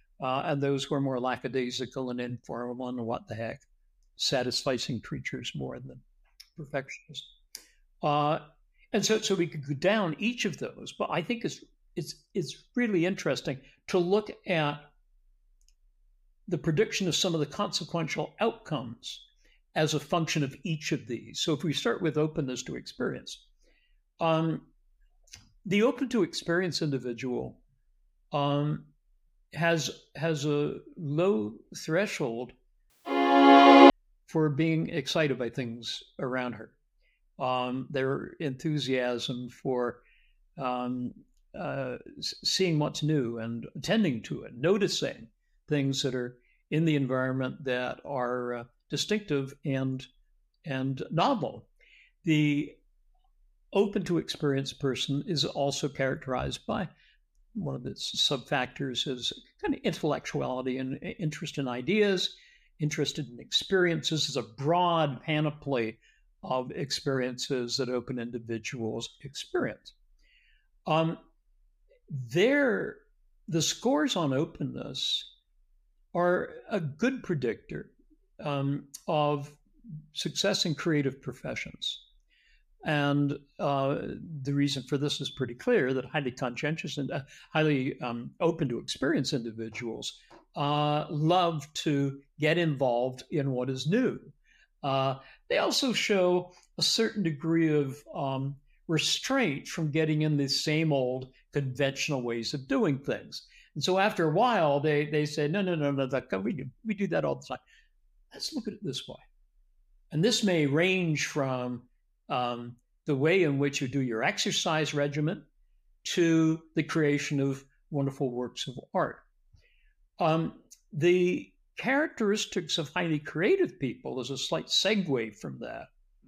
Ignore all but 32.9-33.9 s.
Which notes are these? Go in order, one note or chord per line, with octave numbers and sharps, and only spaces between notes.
C#4 F4 G#4 B4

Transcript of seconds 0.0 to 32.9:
uh, and those who are more lackadaisical and informal and what the heck, satisficing creatures more than perfectionists. Uh, and so, so we could go down each of those, but I think it's it's it's really interesting to look at the prediction of some of the consequential outcomes as a function of each of these. So if we start with openness to experience, um, the open to experience individual um, has has a low threshold